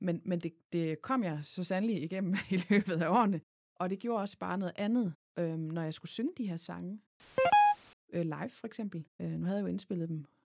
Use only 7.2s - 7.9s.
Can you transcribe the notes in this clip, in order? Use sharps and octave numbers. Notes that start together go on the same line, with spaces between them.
C5
F5
G#5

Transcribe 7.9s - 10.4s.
Øh, live for eksempel. Øh, nu havde jeg jo indspillet dem